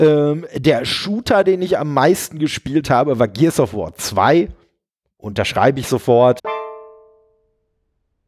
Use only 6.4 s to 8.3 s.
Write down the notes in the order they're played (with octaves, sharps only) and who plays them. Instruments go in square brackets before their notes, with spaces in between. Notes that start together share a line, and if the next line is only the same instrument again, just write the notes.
[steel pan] A4 D#5 E5 A5 C6 D6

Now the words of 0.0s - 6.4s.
Ähm, der Shooter, den ich am meisten gespielt habe, war Gears of War 2. unterschreibe ich sofort.